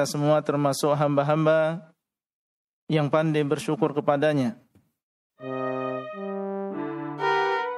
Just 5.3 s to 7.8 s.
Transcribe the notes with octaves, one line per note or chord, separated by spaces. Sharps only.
C3 D#5
G3
D3 E4
G4 A#4 B4 F#5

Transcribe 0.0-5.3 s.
semua termasuk hamba-hamba yang pandai bersyukur kepadanya.